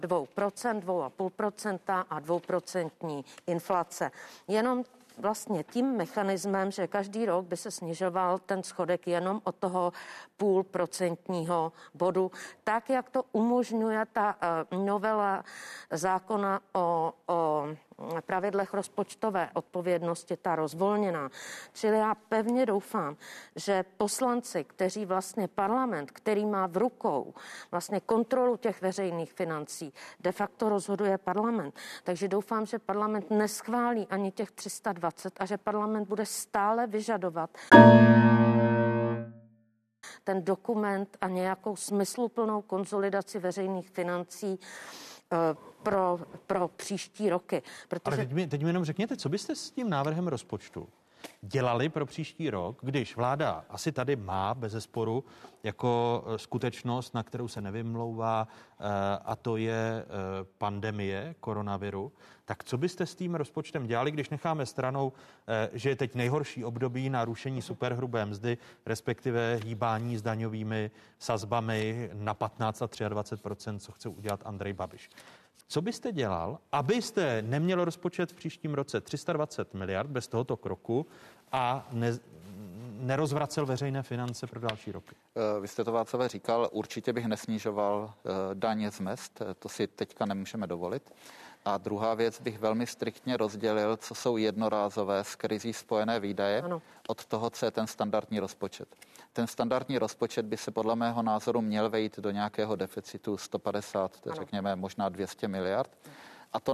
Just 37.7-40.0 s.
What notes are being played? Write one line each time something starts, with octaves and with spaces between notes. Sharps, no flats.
A#2 A3 D5 A#5 G#6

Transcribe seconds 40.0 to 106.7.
ten dokument a nějakou smysluplnou konsolidaci veřejných financí pro, pro příští roky. Protože... Ale teď mi, teď mi jenom řekněte, co byste s tím návrhem rozpočtu dělali pro příští rok, když vláda asi tady má bez zesporu jako eh, skutečnost, na kterou se nevymlouvá, eh, a to je pandemie koronaviru, tak co byste s tím rozpočtem dělali, když necháme stranou, že je teď nejhorší období na rušení superhrubé mzdy, respektive hýbání s daňovými sazbami na 15 a 23 co chce udělat Andrej Babiš. Co byste dělal, abyste neměl rozpočet v příštím roce 320 miliard bez tohoto kroku a ne, nerozvracel veřejné finance pro další roky? Eh, vy jste to Václavé říkal, určitě bych nesnižoval eh, daně z mest, to si teďka nemůžeme dovolit. A druhá věc bych velmi striktně rozdělil, co jsou jednorázové s krizí spojené výdaje ano. od toho, co je ten standardní rozpočet. Ten standardní rozpočet by se podle mého názoru měl vejít do nějakého deficitu 150, ano. řekněme možná 200 miliard. A to